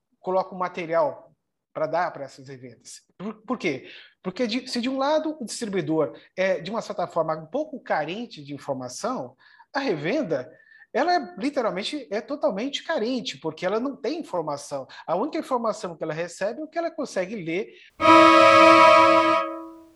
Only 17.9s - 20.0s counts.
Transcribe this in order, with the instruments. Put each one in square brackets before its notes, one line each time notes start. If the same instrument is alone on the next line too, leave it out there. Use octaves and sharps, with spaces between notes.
[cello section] E4 C#5 D#5